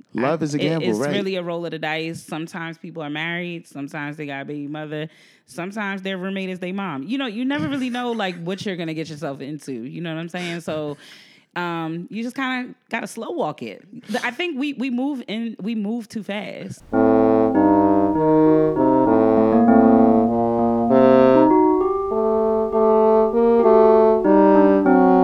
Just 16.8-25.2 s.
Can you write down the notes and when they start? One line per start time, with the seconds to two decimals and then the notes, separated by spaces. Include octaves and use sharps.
16.93 A2 C4
17.55 G2 D#4
18.15 D#3 D#4
18.46 F#4
18.76 C3 D#4
19.07 A2 C4
19.37 A3
19.52 A#3
19.68 A2 C4
19.83 A#3
20.28 A#2
20.59 A#3
20.90 C3
21.35 D#4
21.50 F#4
21.81 G4
22.12 A3
22.72 A3 G4
23.33 A#3
23.59 G4
23.63 A3 F#4
24.25 G3 D#4
24.55 D4
24.86 F#3 C4